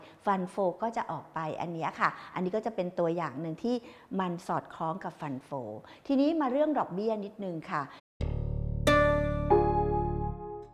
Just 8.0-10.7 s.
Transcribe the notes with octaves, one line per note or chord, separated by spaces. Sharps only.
D1
D4
F4 G#4 G#5